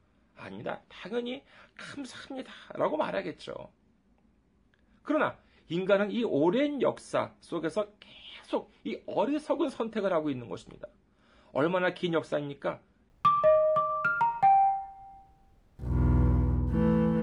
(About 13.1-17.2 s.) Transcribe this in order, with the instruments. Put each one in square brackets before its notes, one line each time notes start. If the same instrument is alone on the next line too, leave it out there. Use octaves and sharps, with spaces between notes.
[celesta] D6
D#5
D6
F6
A#5
G5
[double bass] B1 E2
E3 A3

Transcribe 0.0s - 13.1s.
아닙니다. 당연히 감사합니다. 라고 말하겠죠. 그러나 인간은 이 오랜 역사 속에서 계속 이 어리석은 선택을 하고 있는 것입니다. 얼마나 긴 역사입니까?